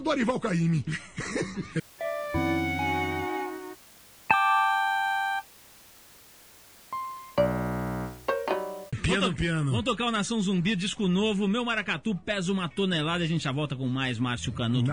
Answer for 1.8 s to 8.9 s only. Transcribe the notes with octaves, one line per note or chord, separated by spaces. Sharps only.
D5 E5
F2 D#3 C4 C#4 E4 F#5
D#4 F#4 G#5
G5 A5 D6
C6
B1 D5
A#4 C5 C#5
F#3 G3 D#4 D5 B5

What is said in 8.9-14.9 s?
piano, Vamos piano. Vamos tocar o Nação Zumbi, disco novo. Meu Maracatu pesa uma tonelada e a gente já volta com mais Márcio Canuto